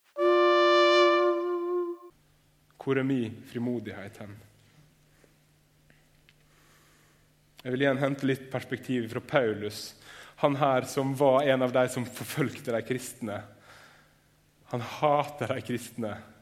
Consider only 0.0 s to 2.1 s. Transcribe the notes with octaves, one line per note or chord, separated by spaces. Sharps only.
F4 D5